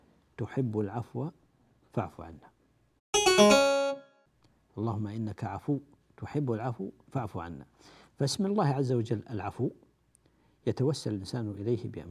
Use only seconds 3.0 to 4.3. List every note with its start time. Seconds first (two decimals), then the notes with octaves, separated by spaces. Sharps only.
3.14 G#4
3.26 F#4
3.38 G#3
3.50 C#4